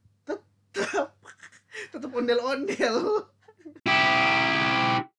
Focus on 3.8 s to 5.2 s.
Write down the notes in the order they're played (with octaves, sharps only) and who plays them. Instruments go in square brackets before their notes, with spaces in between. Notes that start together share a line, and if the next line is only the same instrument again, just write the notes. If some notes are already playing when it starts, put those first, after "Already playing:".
[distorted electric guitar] E4 G4